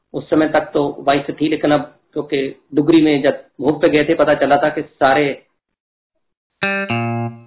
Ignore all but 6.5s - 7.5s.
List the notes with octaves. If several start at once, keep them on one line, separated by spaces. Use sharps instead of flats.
G3
A#2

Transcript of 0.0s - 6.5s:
उस समय तक तो वाइफ थी, लेकिन अब क्योंकि डुगरी में जब भूख पे गए थे, पता चला था कि सारे